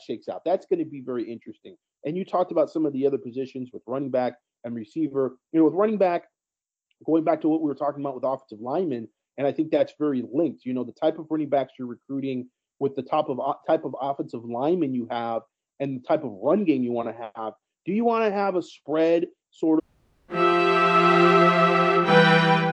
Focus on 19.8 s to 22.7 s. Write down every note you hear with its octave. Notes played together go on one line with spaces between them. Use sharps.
F3 G4 E5
E3 G3 B4 G5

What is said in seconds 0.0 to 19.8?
shakes out. That's going to be very interesting. And you talked about some of the other positions with running back and receiver. You know, with running back, going back to what we were talking about with offensive linemen, and I think that's very linked. You know, the type of running backs you're recruiting with the type of type of offensive lineman you have and the type of run game you want to have. Do you want to have a spread sort